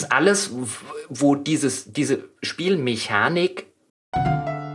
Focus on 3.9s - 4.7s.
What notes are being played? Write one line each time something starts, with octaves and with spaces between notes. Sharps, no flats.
C#3 F#5
D3 F5
E5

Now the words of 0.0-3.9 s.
ist alles, wo dieses, diese Spielmechanik